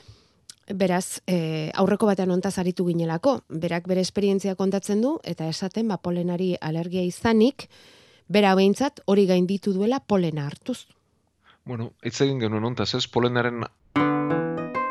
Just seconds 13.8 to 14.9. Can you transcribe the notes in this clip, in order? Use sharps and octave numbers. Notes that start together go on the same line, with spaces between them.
D3 B3
E3
D#5
C5